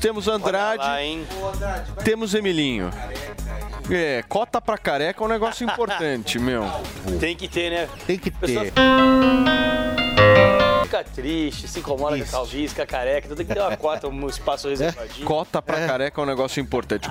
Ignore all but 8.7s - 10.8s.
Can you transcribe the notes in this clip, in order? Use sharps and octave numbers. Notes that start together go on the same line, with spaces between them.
C4
E5
B3
D#4
F5
G#2
G3
F4